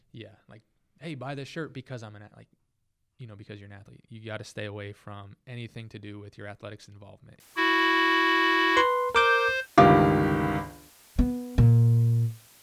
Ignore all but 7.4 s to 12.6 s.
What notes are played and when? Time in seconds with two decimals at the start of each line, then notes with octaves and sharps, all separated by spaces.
7.56 E4 F#4
8.77 B4 C6
9.15 A#4 C5 D6 G6
9.78 G1 C#2 D#3 G4 F5 D6
11.19 B3
11.58 A#2